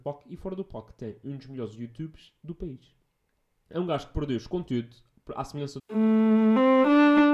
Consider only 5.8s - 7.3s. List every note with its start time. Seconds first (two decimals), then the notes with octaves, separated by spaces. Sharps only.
5.93 A3
6.56 C4
6.88 D4